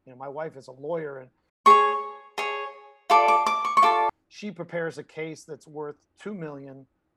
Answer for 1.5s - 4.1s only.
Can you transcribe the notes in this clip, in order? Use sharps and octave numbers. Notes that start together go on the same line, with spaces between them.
G#4 C#5 C#6
G#4 C#5
F4 A4 D5 D6
D6
D6
C#6
C#6
F4 A4 D5 D6